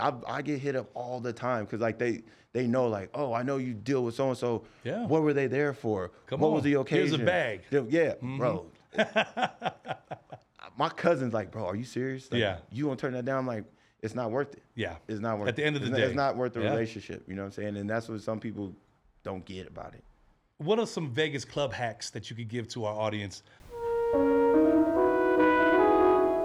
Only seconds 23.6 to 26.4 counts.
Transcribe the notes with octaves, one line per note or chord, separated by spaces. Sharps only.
A#4
C#4
D#4
E4
D#4
E4
F#4 B4
D#4 B4
E4
F#4
G#4
E4
F#4
E4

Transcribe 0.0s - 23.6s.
I, I get hit up all the time because like they they know like oh I know you deal with so and so. Yeah. What were they there for? Come what on. was the occasion? Here's a bag. Mm-hmm. Yeah, bro. My cousin's like, bro, are you serious? Like, Yeah. You gonna turn that down? I'm like, it's not worth it. Yeah. It's not worth it. At the end of the It's not- day. It's not worth the Yeah. relationship. You know what I'm saying? And that's what some people don't get about it. What are some Vegas club hacks that you could give to our audience